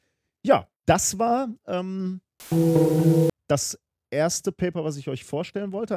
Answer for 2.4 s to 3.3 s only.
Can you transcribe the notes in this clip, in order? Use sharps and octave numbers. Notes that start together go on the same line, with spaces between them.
E3
D#3
E3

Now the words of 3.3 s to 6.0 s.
das erste Paper, was ich euch vorstellen wollte.